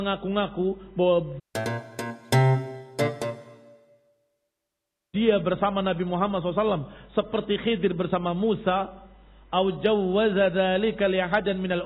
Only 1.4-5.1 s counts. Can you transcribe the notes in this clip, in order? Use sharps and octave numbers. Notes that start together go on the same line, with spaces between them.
A2
A#2
A#2
C3
A#2 D3
A#2